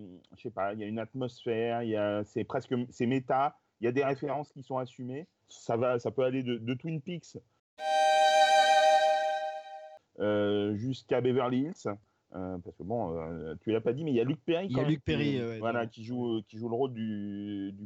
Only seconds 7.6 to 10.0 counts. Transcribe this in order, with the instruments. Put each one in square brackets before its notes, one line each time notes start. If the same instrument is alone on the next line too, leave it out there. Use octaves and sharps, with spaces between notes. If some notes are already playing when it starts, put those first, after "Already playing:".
[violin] D#5 G5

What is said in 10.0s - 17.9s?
euh, jusqu'à Beverly Hills. Euh, parce que bon, tu l'as pas dit, mais il y a Luc Perry. Il y a Luc Perry, qui, voilà, qui joue, qui joue le rôle du, du